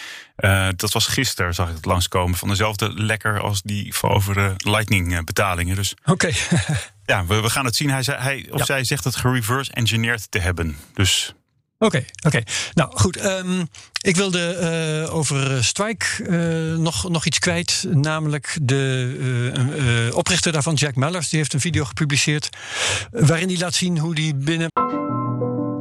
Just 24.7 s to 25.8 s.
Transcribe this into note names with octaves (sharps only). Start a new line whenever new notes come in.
B3 C6 E6
D4
B2
B2
B3
D4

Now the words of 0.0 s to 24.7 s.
Uh, dat was gisteren, zag ik het langskomen. Van dezelfde lekker als die voor over de Lightning betalingen. Dus Oké. Okay. ja, we, we, gaan het zien. Hij, hij of ja. zij zegt het gereverse engineerd te hebben. Dus Oké, oké. Nou goed, ehm, ik wilde uh, over Strike uh, nog, nog iets kwijt. Namelijk de oprichter daarvan, Jack Mellers, die heeft een video gepubliceerd. waarin hij laat zien hoe die binnen.